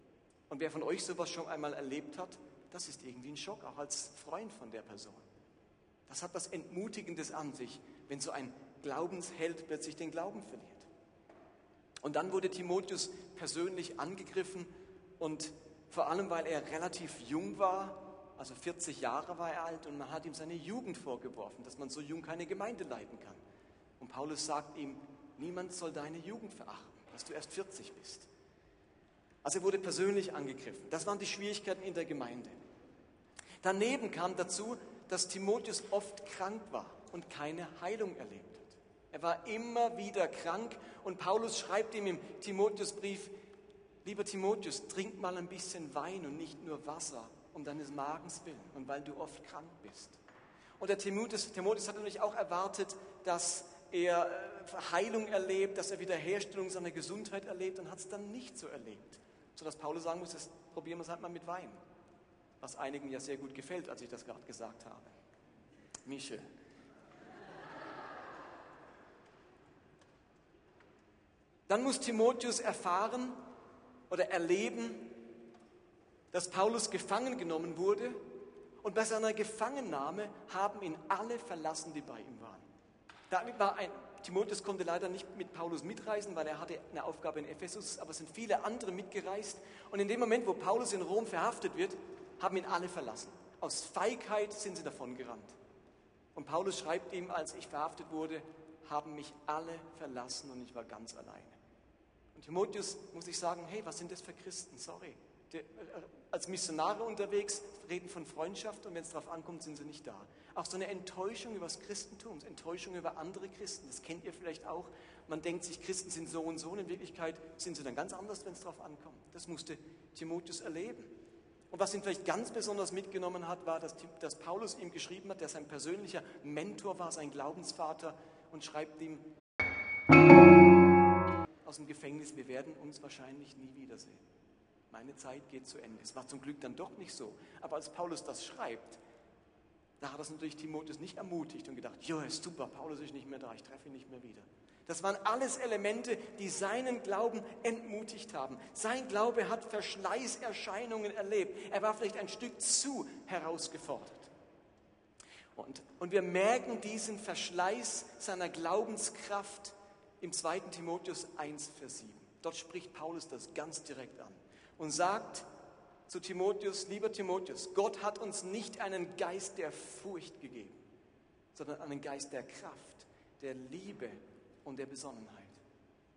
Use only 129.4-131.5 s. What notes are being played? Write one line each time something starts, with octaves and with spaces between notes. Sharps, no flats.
C#7
D#3 C#4 F4 E6 C#7 D#7
F#2 F3 E4 C#5 G#5 C#7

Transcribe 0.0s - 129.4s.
Und wer von euch sowas schon einmal erlebt hat, das ist irgendwie ein Schock, auch als Freund von der Person. Das hat was Entmutigendes an sich, wenn so ein Glaubensheld plötzlich den Glauben verliert. Und dann wurde Timotheus persönlich angegriffen und vor allem, weil er relativ jung war, also 40 Jahre war er alt und man hat ihm seine Jugend vorgeworfen, dass man so jung keine Gemeinde leiten kann. Und Paulus sagt ihm, niemand soll deine Jugend verachten, dass du erst 40 bist. Also er wurde persönlich angegriffen. Das waren die Schwierigkeiten in der Gemeinde. Daneben kam dazu, dass Timotheus oft krank war und keine Heilung erlebt hat. Er war immer wieder krank und Paulus schreibt ihm im Timotheusbrief, lieber Timotheus, trink mal ein bisschen Wein und nicht nur Wasser, um deines Magens willen und weil du oft krank bist. Und der Timotheus, Timotheus hat natürlich auch erwartet, dass er äh, Heilung erlebt, dass er Wiederherstellung seiner Gesundheit erlebt und hat es dann nicht so erlebt sodass Paulus sagen muss, das probieren wir es halt mal mit Wein. Was einigen ja sehr gut gefällt, als ich das gerade gesagt habe. Mische. Dann muss Timotheus erfahren oder erleben, dass Paulus gefangen genommen wurde und bei seiner Gefangennahme haben ihn alle verlassen, die bei ihm waren. Damit war ein Timotheus konnte leider nicht mit Paulus mitreisen, weil er hatte eine Aufgabe in Ephesus, aber es sind viele andere mitgereist. Und in dem Moment, wo Paulus in Rom verhaftet wird, haben ihn alle verlassen. Aus Feigheit sind sie davon gerannt. Und Paulus schreibt ihm, als ich verhaftet wurde, haben mich alle verlassen und ich war ganz alleine. Und Timotheus muss ich sagen, hey, was sind das für Christen? Sorry. Äh, als Missionare unterwegs, reden von Freundschaft und wenn es darauf ankommt, sind sie nicht da. Auch so eine Enttäuschung über das Christentum, Enttäuschung über andere Christen, das kennt ihr vielleicht auch. Man denkt sich, Christen sind so und so und in Wirklichkeit sind sie dann ganz anders, wenn es darauf ankommt. Das musste Timotheus erleben. Und was ihn vielleicht ganz besonders mitgenommen hat, war, dass, dass Paulus ihm geschrieben hat, der sein persönlicher Mentor war, sein Glaubensvater und schreibt ihm